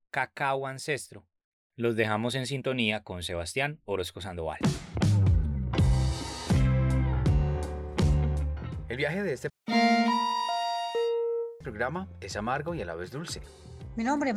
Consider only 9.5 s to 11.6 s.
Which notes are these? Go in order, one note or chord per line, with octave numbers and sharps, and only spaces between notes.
A3 A#3 A#4 F5
A#5 B5
F5
A#4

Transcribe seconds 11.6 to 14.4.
programa es amargo y a la vez dulce. Mi nombre es